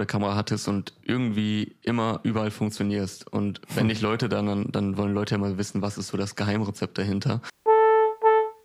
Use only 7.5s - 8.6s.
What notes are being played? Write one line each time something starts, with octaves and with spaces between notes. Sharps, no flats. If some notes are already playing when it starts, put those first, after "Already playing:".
A4
A4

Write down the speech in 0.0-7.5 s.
der Kamera hattest und irgendwie immer überall funktionierst. Und wenn nicht Leute, dann, dann, dann wollen Leute ja mal wissen, was ist so das Geheimrezept dahinter.